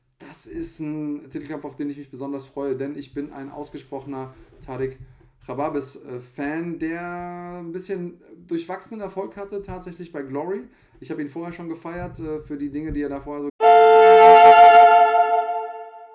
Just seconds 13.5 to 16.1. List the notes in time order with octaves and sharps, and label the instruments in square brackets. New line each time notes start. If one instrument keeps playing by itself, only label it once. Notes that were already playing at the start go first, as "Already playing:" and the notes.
[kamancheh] A4 F5